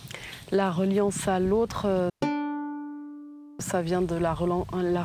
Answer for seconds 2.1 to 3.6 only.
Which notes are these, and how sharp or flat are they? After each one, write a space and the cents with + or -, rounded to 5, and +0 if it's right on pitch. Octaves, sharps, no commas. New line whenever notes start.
D4 -5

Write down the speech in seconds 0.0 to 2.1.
La reliance à l'autre,